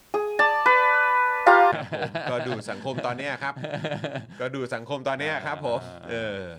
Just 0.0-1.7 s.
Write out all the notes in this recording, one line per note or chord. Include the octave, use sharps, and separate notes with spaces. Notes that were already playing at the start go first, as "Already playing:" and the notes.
G#4
D5 A5
B4
F4 G4 F5 A#5